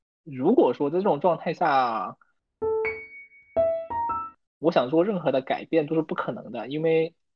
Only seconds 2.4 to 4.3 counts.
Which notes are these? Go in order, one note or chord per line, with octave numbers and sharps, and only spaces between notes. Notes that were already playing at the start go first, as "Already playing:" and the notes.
A4
C#7
E5
A#5
E6